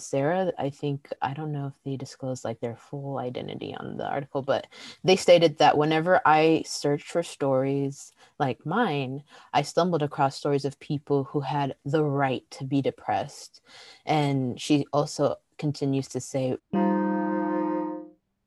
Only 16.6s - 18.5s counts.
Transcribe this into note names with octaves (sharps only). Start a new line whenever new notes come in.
F3 G3 D#4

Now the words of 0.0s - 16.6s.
Sarah. I think I don't know if they disclosed like their full identity on the article, but they stated that whenever I searched for stories like mine, I stumbled across stories of people who had the right to be depressed. And she also continues to say,